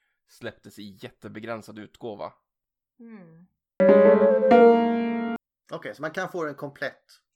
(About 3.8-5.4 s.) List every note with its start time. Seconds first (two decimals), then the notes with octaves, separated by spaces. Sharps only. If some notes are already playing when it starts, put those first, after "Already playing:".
Already playing: G3 C#5
3.89 G#3
4.05 A3
4.20 C#5
4.31 C5
4.41 C5
4.51 A#3 B4
4.62 A#4